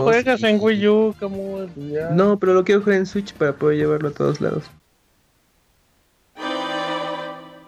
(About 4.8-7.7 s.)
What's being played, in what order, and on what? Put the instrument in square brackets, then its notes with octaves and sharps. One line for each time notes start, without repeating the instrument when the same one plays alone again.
[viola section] E3 C4 D#4 D5 G5 B5